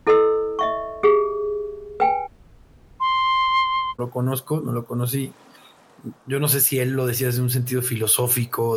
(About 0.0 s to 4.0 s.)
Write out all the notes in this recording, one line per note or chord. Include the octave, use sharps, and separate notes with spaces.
E4 A4 B4 D#5 C6 E6
D#5 E5 C#6
G4 G#4
B4 G5 G#5
C6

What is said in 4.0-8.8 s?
lo conozco, no lo conocí, yo no sé si él lo decía desde un sentido filosófico,